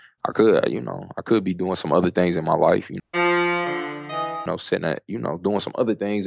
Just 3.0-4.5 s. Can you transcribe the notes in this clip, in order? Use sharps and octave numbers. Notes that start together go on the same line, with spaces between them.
F3
D3
E3 D#5